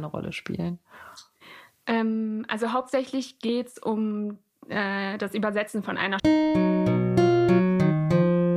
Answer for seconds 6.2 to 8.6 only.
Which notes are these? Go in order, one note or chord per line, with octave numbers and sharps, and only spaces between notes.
D#4
F#3
B2
F4
F#3
D#3
F3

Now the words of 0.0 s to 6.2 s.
eine Rolle spielen? Ähm, also hauptsächlich geht es um äh, das Übersetzen von einer